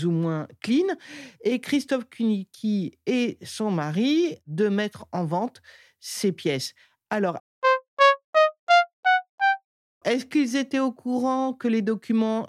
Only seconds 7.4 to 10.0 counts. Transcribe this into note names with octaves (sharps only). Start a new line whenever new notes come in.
C5
C#5
D#5
F5
F#5
G5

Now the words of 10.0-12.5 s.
est-ce qu'ils étaient au courant que les documents